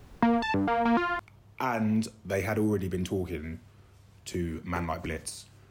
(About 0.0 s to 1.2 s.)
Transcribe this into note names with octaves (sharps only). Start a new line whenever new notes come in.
A#3
A5
G2
A#3
A#3
F4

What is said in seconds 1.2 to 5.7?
And they had already been talking to Man Like Blitz.